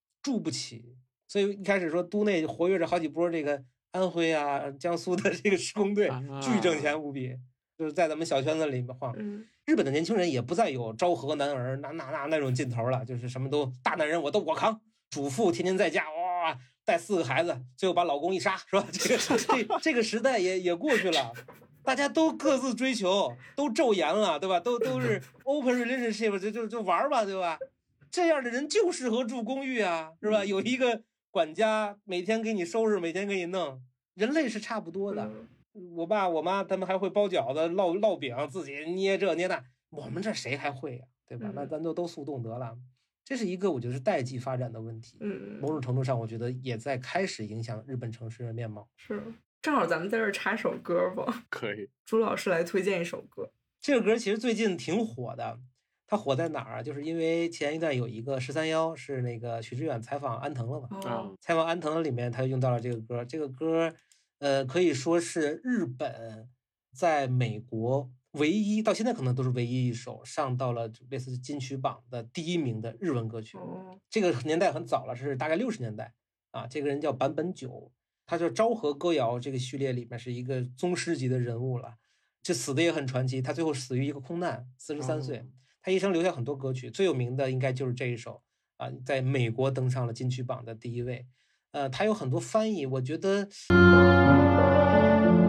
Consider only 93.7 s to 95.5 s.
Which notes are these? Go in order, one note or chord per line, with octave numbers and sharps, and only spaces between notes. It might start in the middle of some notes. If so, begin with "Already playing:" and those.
Already playing: F#2 F4
C#4
C#3 D4
C#4
A3
F3